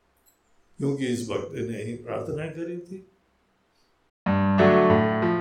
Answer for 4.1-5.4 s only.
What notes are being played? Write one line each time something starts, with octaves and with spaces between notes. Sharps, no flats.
G2
D3 F#3 A3 D4
A2
F3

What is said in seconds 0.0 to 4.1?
क्योंकि इस भक्त ने ही प्रार्थना करी थी।